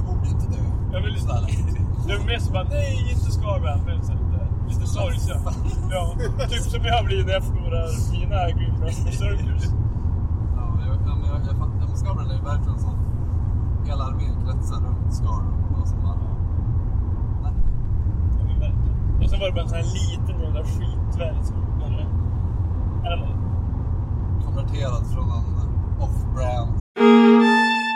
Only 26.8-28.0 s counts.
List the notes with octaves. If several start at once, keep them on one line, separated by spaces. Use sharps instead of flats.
A#3 G#4
A5